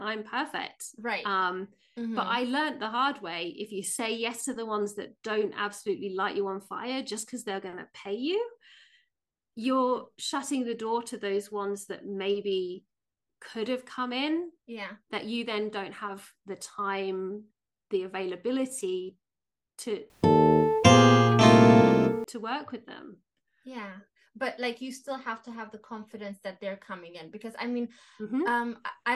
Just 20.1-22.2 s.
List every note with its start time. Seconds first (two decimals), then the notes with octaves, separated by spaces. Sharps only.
20.24 D#2 A4
20.85 A#2 B3 G4 G#4 C5 F5
21.39 C2 A3 A#3 D#4 F4 A4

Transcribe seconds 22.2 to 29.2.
to work with them. Yeah. But like you still have to have the confidence that they're coming in because i mean mm-hmm. um i